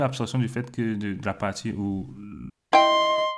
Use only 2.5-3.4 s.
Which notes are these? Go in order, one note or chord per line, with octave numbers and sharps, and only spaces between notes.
E4 D#5 G5 C6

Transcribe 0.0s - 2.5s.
abstraction du fait que de, la partie où,